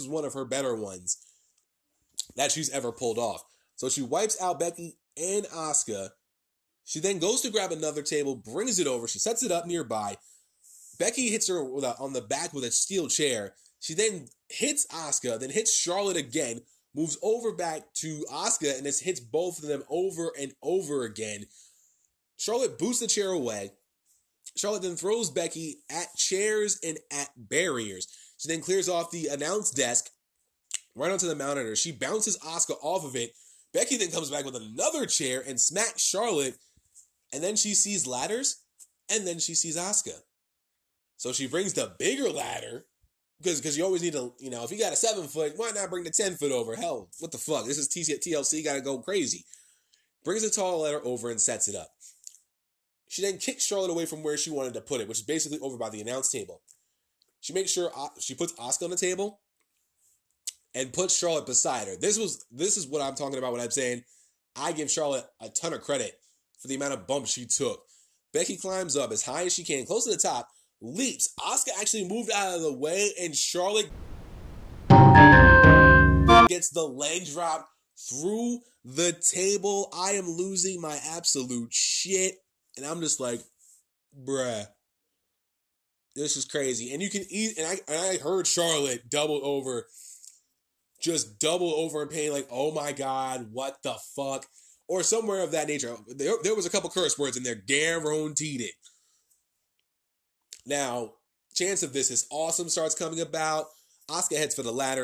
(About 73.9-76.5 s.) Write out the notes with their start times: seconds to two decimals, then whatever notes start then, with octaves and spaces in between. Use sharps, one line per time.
74.90 G#2 C3 F#3 E4 G5 A#5
75.15 F#2 C#3 D4 A#5 G#6 A6
75.32 B1 F2 C5 A6
75.63 C#2 F#2 D#3
76.29 A#3 F4 D6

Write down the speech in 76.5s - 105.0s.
gets the leg drop through the table. I am losing my absolute shit. And I'm just like, bruh. This is crazy. And you can eat, and I, and I heard Charlotte double over, just double over in pain, like, oh my God, what the fuck? Or somewhere of that nature. There, there was a couple curse words in there, guaranteed it. Now, chance of this is awesome starts coming about. Asuka heads for the ladder